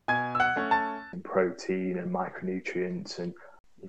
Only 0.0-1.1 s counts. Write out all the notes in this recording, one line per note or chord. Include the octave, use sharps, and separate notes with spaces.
B2 G#5 G#6
E6
F#5 F#6
A3 C#4
A5 A6